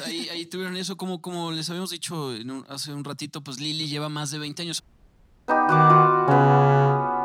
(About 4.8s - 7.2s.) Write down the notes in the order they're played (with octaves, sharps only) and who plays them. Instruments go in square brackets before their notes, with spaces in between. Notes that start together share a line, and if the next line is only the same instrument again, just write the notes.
[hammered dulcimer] B3 D#4 G4
[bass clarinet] D#3 [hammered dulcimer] F#4 F#5 D6
[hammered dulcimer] F4 F#4
[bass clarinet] C#3 [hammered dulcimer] B3 C#4